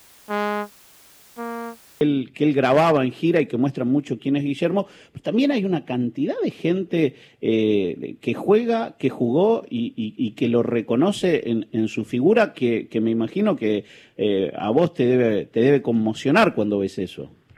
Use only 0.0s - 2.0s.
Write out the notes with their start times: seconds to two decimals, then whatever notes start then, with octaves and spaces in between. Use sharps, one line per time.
0.29 G#3
1.38 A#3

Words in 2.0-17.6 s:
él, que él grababa en gira y que muestran mucho quién es Guillermo. Pero también hay una cantidad de gente eh, que juega, que jugó y, y, que lo reconoce en, en su figura, que, que, me imagino que eh, a vos te debe, te debe conmocionar cuando ves eso.